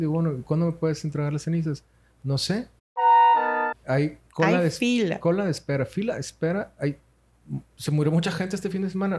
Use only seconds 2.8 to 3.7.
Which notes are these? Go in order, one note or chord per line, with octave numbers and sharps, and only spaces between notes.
B4 F#5 A#5
B3 D#4 A#4 A5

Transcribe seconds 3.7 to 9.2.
Hay cola de fila. Cola de espera, fila, espera. Hay, se murió mucha gente este fin de semana.